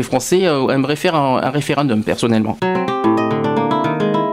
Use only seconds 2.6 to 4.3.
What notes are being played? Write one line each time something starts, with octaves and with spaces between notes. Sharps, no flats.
F#3
C4
G4
A2
D#5
D3
D4
A#3
E4
D#3
G#3
E4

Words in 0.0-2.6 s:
Français aimeraient faire un, un référendum, personnellement.